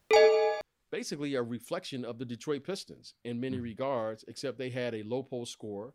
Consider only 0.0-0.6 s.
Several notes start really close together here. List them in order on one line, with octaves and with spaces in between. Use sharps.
A4 G#5 D#5